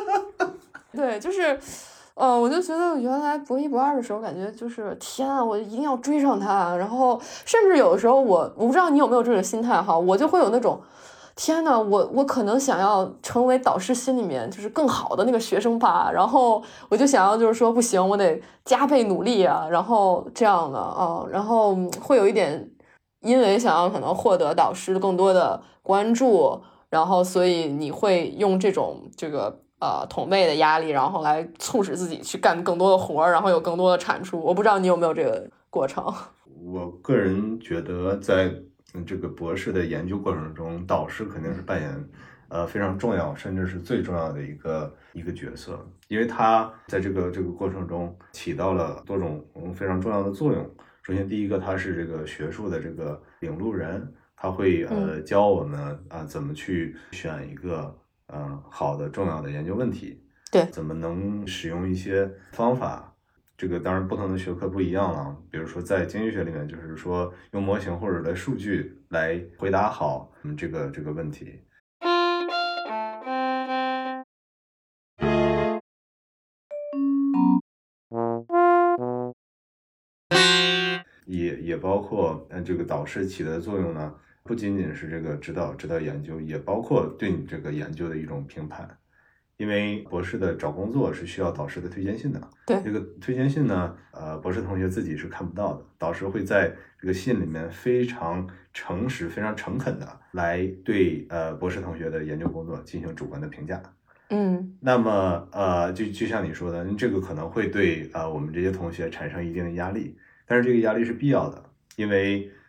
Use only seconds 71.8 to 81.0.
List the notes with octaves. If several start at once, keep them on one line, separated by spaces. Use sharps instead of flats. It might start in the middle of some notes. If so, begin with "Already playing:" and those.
F4
F5
A3
C4
C4
D2 A3 F4 G#4 D#5
D5
C#4
F#3 B3 C#4 A#5 B5
A#2
F4
B2
F3 F#4